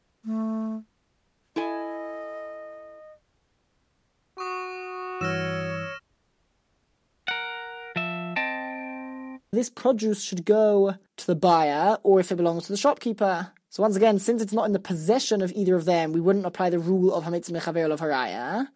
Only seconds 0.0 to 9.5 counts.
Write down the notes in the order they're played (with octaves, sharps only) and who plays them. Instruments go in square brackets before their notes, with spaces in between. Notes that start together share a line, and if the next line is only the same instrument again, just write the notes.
[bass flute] A3
[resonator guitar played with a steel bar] E4 A4 G#5 [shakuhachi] D#5
[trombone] F#4 [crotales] C#6 D#6
[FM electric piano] G2 E3 E6 [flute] C#5 [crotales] F6 A#6 E7
[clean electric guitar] A#4 F#5
F3 E5
C4 D#5 G5 A5